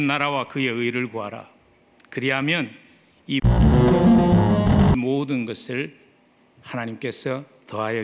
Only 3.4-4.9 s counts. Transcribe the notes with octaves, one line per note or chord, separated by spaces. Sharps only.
A#1
D2
B2
F3
A#3
F3
G#2
G#3
E1
F#1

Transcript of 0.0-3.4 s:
나라와 그의 의를 구하라. 그리하면 이